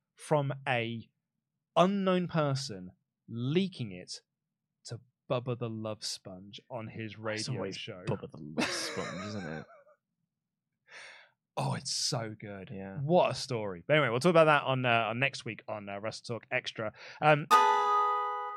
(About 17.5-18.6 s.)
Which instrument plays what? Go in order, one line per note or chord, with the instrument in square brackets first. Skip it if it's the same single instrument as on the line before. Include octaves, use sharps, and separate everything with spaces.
[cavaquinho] G#4 B4 A5 D#6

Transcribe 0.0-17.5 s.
from a unknown person leaking it to Bubba the Love Sponge on his radio show. Bubba the Love Sponge, isn't it? Oh, it's so good. Yeah. What a story. But anyway, we'll talk about that on, uh, on next week on uh, WrestleTalk Extra. Um,